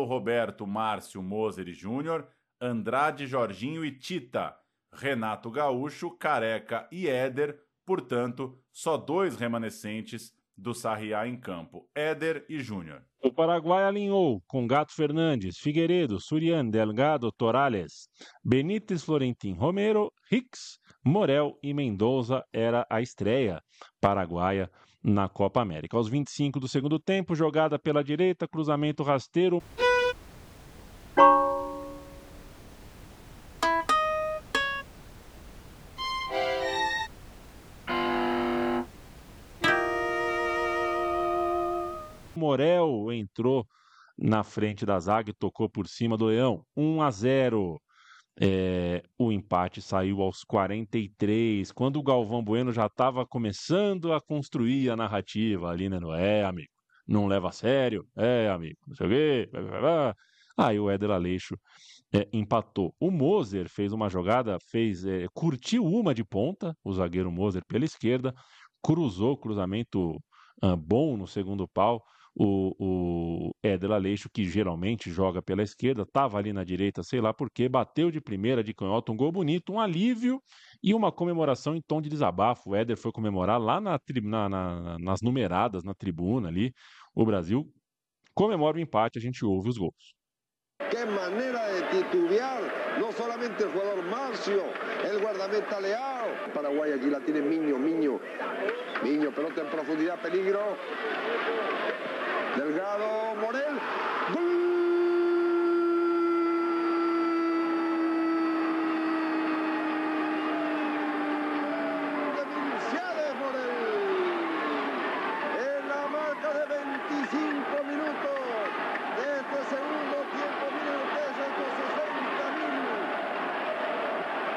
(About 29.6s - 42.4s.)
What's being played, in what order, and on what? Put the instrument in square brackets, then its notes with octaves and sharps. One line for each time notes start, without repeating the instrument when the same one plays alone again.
[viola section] B4
[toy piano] D4 F#4 C#5 A#5 B5 C#6
[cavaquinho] E4
D#5
C#5
[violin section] C6
E4 G4 C5 F5 F#5
A5 A#6
[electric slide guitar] B3 F4 F5
[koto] E4 G4 [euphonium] F4 [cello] A#4 [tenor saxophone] D#5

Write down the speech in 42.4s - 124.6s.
Morel entrou na frente da zaga e tocou por cima do Leão. 1 a 0. É, o empate saiu aos 43, quando o Galvão Bueno já estava começando a construir a narrativa ali, né? É, amigo, não leva a sério, é, amigo, não sei o quê. blá, blá, blá. Aí o Éder Aleixo é, empatou. O Moser fez uma jogada, fez é, curtiu uma de ponta, o zagueiro Moser pela esquerda, cruzou, cruzamento ah, bom no segundo pau. O, o Éder Aleixo, que geralmente joga pela esquerda, estava ali na direita, sei lá porquê, bateu de primeira de canhota, um gol bonito, um alívio e uma comemoração em tom de desabafo. O Éder foi comemorar lá na, na- na- nas numeradas, na tribuna ali. O Brasil comemora o empate, a gente ouve os gols. Qué manera de titubear, no solamente el jugador Marcio, el guardameta Leao. Paraguay aquí la tiene Miño, Miño. Miño, pelota en profundidad, peligro. Delgado, Morel. ¡Gol! De Vilciades, Morel. En la marca de 25 minutos de este segundo